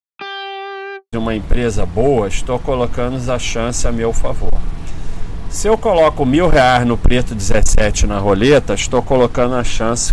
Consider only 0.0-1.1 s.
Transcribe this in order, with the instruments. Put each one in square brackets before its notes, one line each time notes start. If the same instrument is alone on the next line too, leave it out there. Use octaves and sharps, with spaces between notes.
[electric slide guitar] G4